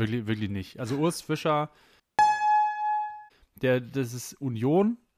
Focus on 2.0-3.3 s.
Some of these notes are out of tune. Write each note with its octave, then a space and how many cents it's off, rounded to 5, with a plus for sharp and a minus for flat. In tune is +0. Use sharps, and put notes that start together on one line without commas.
G#5 +30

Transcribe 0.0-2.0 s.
Wirklich, wirklich nicht. Also Urs Fischer,